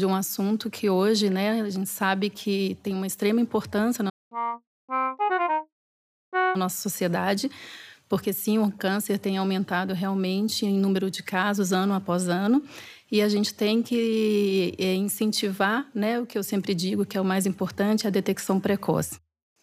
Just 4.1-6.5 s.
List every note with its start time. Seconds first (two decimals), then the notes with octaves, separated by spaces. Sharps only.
4.34 A#3
4.91 C4
5.20 G#4
5.30 F#4
5.39 F4
5.49 D#4
6.34 F#4